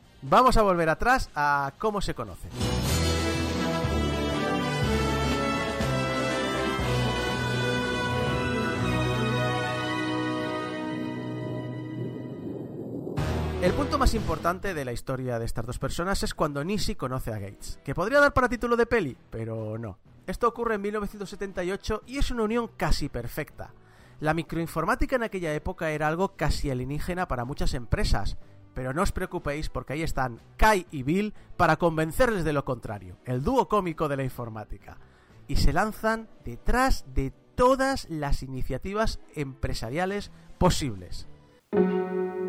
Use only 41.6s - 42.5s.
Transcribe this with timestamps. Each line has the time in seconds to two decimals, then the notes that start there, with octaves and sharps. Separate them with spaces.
41.73 G#3
41.77 F#3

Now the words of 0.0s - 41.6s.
Vamos a volver atrás a cómo se conocen. El punto más importante de la historia de estas dos personas es cuando Nishi conoce a Gates, que podría dar para título de peli, pero no. Esto ocurre en 1978 y es una unión casi perfecta. La microinformática en aquella época era algo casi alienígena para muchas empresas, pero no os preocupéis porque ahí están Kai y Bill para convencerles de lo contrario, el dúo cómico de la informática. Y se lanzan detrás de todas las iniciativas empresariales posibles.